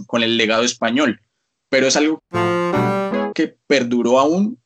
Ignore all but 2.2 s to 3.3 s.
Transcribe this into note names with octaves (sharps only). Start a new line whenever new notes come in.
A2 F3 F#3 A3
B2 F#3 G3 A3 D4 F#4
G#3 B3 E4 G#4 C#5